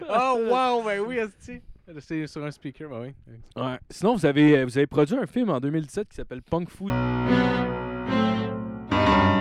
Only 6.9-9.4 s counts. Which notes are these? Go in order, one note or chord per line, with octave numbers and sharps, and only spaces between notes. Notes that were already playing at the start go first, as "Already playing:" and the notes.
Already playing: B1 B2
C3 F#3 B3
A2 F#3 A3 C4
G2 B2 G3 D#4
G2
F#2